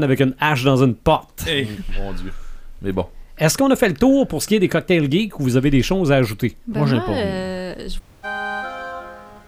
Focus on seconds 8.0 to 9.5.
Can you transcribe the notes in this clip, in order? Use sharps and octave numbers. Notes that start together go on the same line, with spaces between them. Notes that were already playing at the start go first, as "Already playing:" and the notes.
G#3 G5
C4 F4
G#3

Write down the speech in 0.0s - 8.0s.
avec une hache dans une porte. Hey, mon dieu mais bon Est-ce qu'on a fait le tour pour ce qui est des cocktails geeks ou vous avez des choses à ajouter? Ben Moi, j'ai pas euh, je